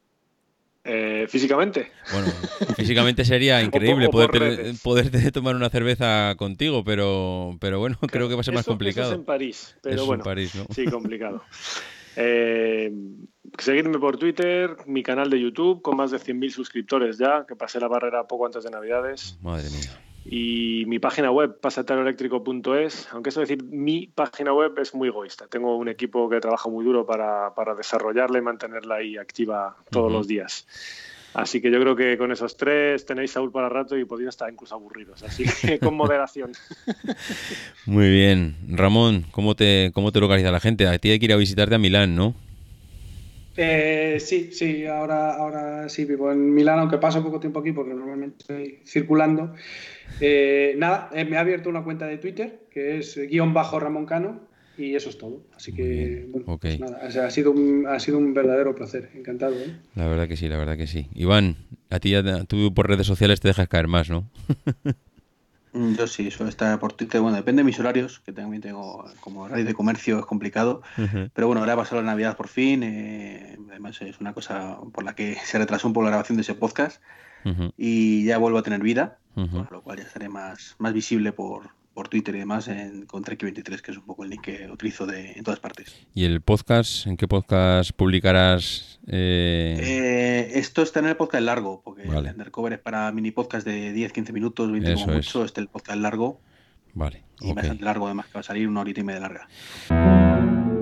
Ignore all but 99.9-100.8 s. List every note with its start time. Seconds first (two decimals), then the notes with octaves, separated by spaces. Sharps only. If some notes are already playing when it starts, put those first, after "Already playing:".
Already playing: E2
100.03 F#3
100.34 A#2
100.65 A3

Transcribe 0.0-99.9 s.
Eh, físicamente. Bueno, físicamente sería increíble poder poderte tomar una cerveza contigo, pero, pero bueno, creo que va a ser más complicado. Eso es en París, pero bueno, en París, ¿no? sí, complicado. seguidme por Twitter, mi canal de YouTube con más de 100.000 suscriptores ya, que pasé la barrera poco antes de Navidades. Madre mía y mi página web, pasateloeléctrico.es, aunque eso decir mi página web es muy egoísta. Tengo un equipo que trabaja muy duro para, para desarrollarla y mantenerla ahí activa todos los días. Así que yo creo que con esos tres tenéis Saúl para rato y podéis estar incluso aburridos. Así que con moderación. Muy bien. Ramón, ¿cómo te, cómo te localiza la gente? A ti hay que ir a visitarte a Milán, ¿no? Eh, sí, sí, ahora, ahora sí vivo en Milán, aunque paso poco tiempo aquí porque normalmente estoy circulando. Eh, nada, eh, me ha abierto una cuenta de Twitter que es guion bajo Ramón Cano y eso es todo. Así que, bueno, pues nada, ha, sido un, ha sido un verdadero placer, encantado. La verdad que sí, la verdad que sí. Iván, a ti ya, tú por redes sociales te dejas caer más, ¿no? Mm, yo sí, suelo estar por Twitter. Bueno, depende de mis horarios, que también tengo como horario de comercio, es complicado. Pero bueno, ahora ha pasado la Navidad por fin. Eh, además, es una cosa por la que se retrasó un poco la grabación de ese podcast. Y ya vuelvo a tener vida. con lo cual ya estaré más, más visible por, por Twitter y demás en, con Trek23, que es un poco el link que utilizo de, en todas partes. ¿Y el podcast? ¿En qué podcast publicarás? Eh? Eh, esto está en el podcast largo, porque el Undercover es para mini podcast de 10-15 minutos, 20 como mucho, este es el podcast largo. Vale. Y bastante largo, además, que va a salir una horita y media larga.